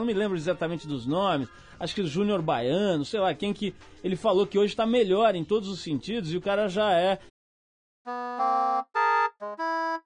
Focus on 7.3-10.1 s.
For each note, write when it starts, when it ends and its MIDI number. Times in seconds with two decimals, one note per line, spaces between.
8.06 8.38 59
8.38 8.80 58
8.38 8.80 60
8.95 9.26 68
8.95 9.26 70
8.95 9.26 81
9.41 9.54 56
9.58 9.95 64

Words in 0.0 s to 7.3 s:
me lembro exatamente dos nomes, acho que o Júnior Baiano, sei lá, quem que ele falou que hoje tá melhor em todos os sentidos e o cara já é.